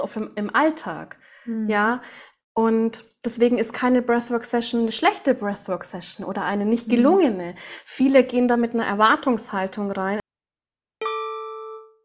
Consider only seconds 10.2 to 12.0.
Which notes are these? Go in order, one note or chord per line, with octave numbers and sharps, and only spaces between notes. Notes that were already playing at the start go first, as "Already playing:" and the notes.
A4 D6